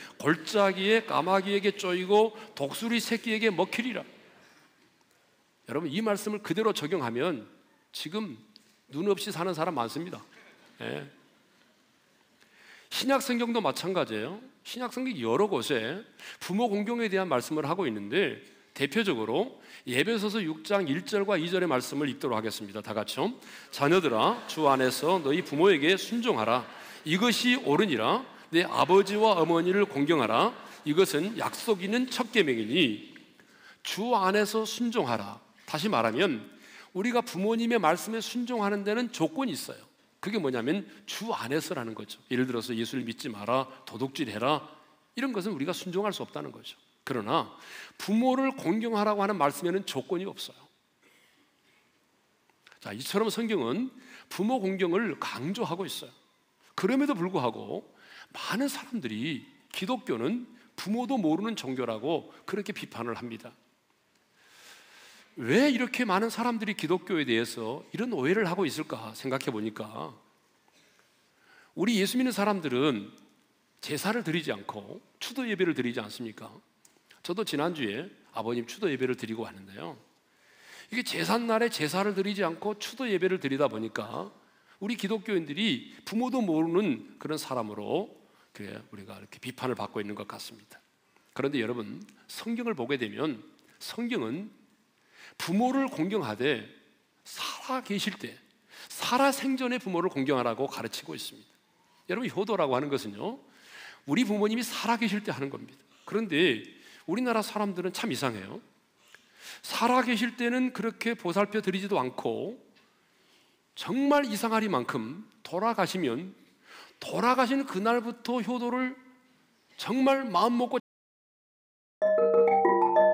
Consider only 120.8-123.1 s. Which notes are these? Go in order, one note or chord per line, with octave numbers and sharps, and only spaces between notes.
D#5
A#4
A#4
G5
F4
A5
D#5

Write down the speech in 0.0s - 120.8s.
골짜기에 까마귀에게 쪼이고 독수리 새끼에게 먹히리라. 여러분 이 말씀을 그대로 적용하면 지금 눈 없이 사는 사람 많습니다. 예. 신약 성경도 마찬가지예요. 신약 성경 여러 곳에 부모 공경에 대한 말씀을 하고 있는데 대표적으로 예배소서 6장 1절과 2절의 말씀을 읽도록 하겠습니다. 다 같이요. 자녀들아 주 안에서 너희 부모에게 순종하라. 이것이 옳으니라. 내 아버지와 어머니를 공경하라. 이것은 약속 있는 첫 계명이니 주 안에서 순종하라. 다시 말하면 우리가 부모님의 말씀에 순종하는 데는 조건이 있어요. 그게 뭐냐면 주 안에서라는 거죠. 예를 들어서 예수를 믿지 마라, 도둑질 해라. 이런 것은 우리가 순종할 수 없다는 거죠. 그러나 부모를 공경하라고 하는 말씀에는 조건이 없어요. 자, 이처럼 성경은 부모 공경을 강조하고 있어요. 그럼에도 불구하고 많은 사람들이 기독교는 부모도 모르는 종교라고 그렇게 비판을 합니다. 왜 이렇게 많은 사람들이 기독교에 대해서 이런 오해를 하고 있을까 생각해 보니까 우리 예수 믿는 사람들은 제사를 드리지 않고 추도 예배를 드리지 않습니까? 저도 지난주에 아버님 추도 예배를 드리고 왔는데요. 이게 제삿날에 제사를 드리지 않고 추도 예배를 드리다 보니까 우리 기독교인들이 부모도 모르는 그런 사람으로 우리가 이렇게 비판을 받고 있는 것 같습니다. 그런데 여러분 성경을 보게 되면 성경은 부모를 공경하되 살아 계실 때 살아 생전에 부모를 공경하라고 가르치고 있습니다. 여러분 효도라고 하는 것은요. 우리 부모님이 살아 계실 때 하는 겁니다. 그런데 우리나라 사람들은 참 이상해요. 살아 계실 때는 그렇게 보살펴 드리지도 않고 정말 이상하리만큼 돌아가시면 돌아가신 그날부터 효도를 정말 마음 먹고